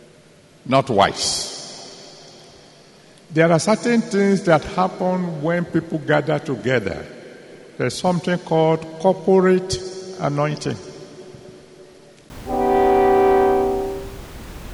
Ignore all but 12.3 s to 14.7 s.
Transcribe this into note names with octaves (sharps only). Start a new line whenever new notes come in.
B3 C#4 D#4 G4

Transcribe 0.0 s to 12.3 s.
not wise. There are certain things that happen when people gather together. There's something called corporate anointing.